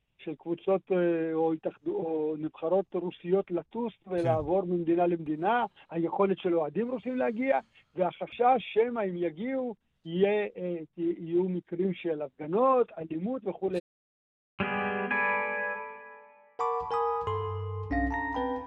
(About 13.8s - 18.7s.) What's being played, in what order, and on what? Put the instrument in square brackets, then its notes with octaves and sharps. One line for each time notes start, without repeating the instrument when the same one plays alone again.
[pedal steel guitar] G3 G#3 B3 G4 G#4
A4 B4 D5 G#5
[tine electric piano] A#4 F#5 A5 B5 C#6 D6
A#4 G#5 B5 D#6
G2 A4 C6
B1 C#4 D4 F5 A#6
A5 A#5 A#6
C4 B4 G5 B5